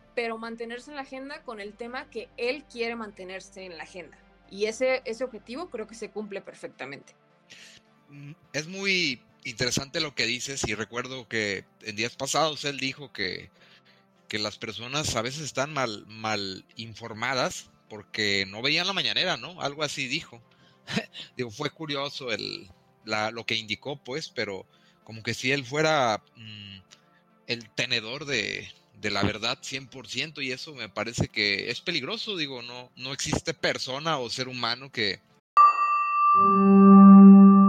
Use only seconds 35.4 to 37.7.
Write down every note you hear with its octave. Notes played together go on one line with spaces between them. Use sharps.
D6
G3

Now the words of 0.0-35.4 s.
pero mantenerse en la agenda con el tema que él quiere mantenerse en la agenda. Y ese, ese objetivo creo que se cumple perfectamente. Mm, es muy interesante lo que dices y recuerdo que en días pasados él dijo que, que las personas a veces están mal, mal informadas porque no veían la mañanera, ¿no? Algo así dijo. Digo, fue curioso el, la, lo que indicó, pues, pero como que si él fuera mm, el tenedor de, de, la verdad 100% y eso me parece que es peligroso, digo, no, no existe persona o ser humano que